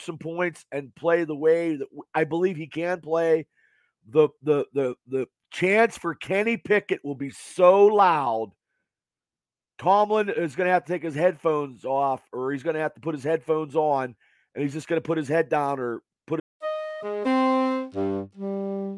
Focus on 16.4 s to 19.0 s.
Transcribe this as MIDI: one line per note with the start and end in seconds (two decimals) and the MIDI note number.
16.62 17.00 75
17.01 17.23 56
17.24 17.83 60
17.93 18.19 43
18.35 18.93 55